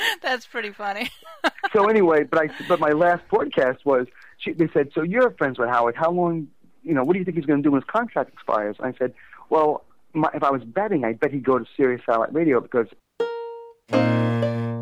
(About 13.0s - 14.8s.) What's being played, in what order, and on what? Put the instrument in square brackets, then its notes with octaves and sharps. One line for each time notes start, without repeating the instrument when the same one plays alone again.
[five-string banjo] A#4
[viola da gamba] A#2 [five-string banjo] A#3 C4 D#4
[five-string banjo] D5